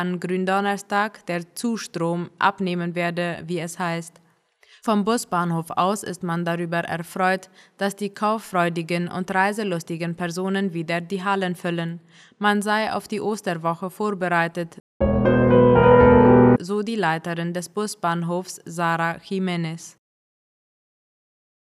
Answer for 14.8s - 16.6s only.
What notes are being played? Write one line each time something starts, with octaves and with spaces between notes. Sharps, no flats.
E1 C#5
B2 C5
F#3 B4
E2 A#4
B4
A#4
E1 A4
B2 G4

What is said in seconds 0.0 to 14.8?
an Gründonnerstag der Zustrom abnehmen werde, wie es heißt. Vom Busbahnhof aus ist man darüber erfreut, dass die kauffreudigen und reiselustigen Personen wieder die Hallen füllen. Man sei auf die Osterwoche vorbereitet,